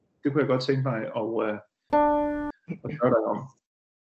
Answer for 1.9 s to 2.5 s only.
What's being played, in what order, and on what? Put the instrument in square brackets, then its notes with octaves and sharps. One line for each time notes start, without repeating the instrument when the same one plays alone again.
[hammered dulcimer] D4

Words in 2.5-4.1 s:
at spørge dig om